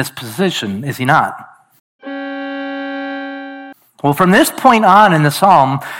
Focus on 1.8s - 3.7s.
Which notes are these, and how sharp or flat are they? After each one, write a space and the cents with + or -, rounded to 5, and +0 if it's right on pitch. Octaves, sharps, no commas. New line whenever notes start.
C#4 +0 G5 +0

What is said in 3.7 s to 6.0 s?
Well, from this point on in the psalm,